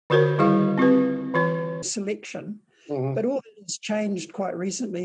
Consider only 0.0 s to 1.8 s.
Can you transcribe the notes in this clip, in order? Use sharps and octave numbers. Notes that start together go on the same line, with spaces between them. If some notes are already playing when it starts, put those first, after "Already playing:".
D3 F4 F#4 A#4 C5 C#5
D#3 G3 E4 G#4 F5 C#6
C4 F4 G4 B4
E3 F4 C#5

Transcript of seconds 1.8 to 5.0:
selection." Mhm. But all that has changed quite recently.